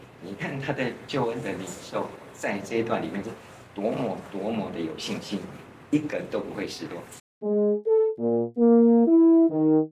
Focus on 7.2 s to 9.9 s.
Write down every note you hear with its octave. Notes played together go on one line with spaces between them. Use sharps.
G#3
A4
A#2
A#3
E4
D#3